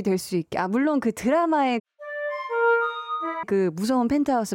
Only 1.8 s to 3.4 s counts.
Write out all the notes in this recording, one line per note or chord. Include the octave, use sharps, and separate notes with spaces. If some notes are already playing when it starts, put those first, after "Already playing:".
D5
C6
A#4
D#6
E4